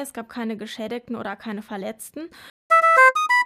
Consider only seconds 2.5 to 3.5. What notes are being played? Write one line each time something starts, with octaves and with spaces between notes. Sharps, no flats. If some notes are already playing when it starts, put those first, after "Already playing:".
E5
E5
C5
D#6
B5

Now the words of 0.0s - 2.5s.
Es gab keine Geschädigten oder keine Verletzten.